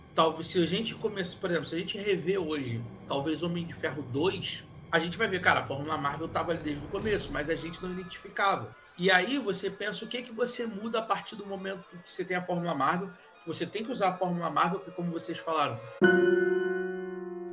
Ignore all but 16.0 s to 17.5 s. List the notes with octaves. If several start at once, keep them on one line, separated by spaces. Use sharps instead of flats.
F#3 F4 F#6